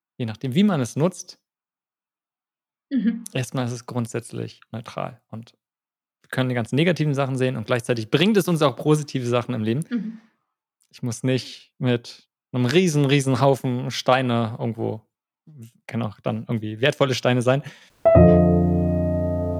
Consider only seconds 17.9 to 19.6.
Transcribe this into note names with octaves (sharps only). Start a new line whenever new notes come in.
E5
F2 D3 F3 D#5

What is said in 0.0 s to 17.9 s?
je nachdem, wie man es nutzt, mhm. erstmal ist es grundsätzlich neutral. Und können die ganzen negativen Sachen sehen und gleichzeitig bringt es uns auch positive Sachen im Leben. Mhm. Ich muss nicht mit einem riesen, riesen Haufen Steine irgendwo, kann auch dann irgendwie wertvolle Steine sein,